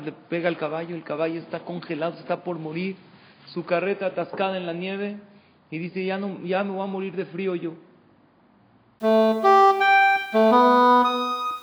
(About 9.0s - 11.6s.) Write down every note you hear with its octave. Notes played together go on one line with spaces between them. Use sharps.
A3
G4
G5
A3
B3
D#6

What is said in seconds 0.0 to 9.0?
le pega al caballo. El caballo está congelado, está por morir. Su carreta atascada en la nieve. Y dice, ya, no, ya me voy a morir de frío yo.